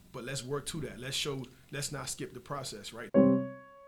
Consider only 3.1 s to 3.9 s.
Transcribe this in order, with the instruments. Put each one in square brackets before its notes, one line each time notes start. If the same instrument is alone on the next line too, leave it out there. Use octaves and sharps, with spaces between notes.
[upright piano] C3 G3 C4 C#5